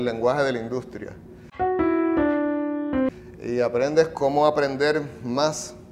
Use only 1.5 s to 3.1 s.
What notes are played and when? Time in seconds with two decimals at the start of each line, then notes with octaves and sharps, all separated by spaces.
1.59 F#4
1.79 E4
2.17 D4
2.93 C4